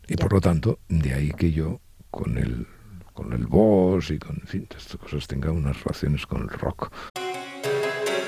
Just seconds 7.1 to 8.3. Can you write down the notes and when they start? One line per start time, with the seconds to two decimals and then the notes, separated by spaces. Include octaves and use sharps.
7.16 C4 F#4
7.34 C#4
7.64 C#3 E3 G3
7.83 C4 G#4 B4 E5
8.06 F#3 G3 A3 C#4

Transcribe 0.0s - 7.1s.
Y por lo tanto, de ahí que yo con el con el boss y con fin, estas cosas tenga unas relaciones con el rock,